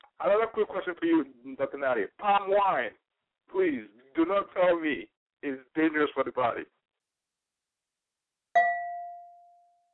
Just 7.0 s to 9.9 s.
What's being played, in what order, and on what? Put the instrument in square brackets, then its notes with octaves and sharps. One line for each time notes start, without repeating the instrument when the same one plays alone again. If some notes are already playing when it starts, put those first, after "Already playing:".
[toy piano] F5